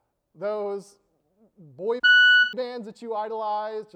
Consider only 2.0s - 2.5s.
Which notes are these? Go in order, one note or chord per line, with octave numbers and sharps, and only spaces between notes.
F#6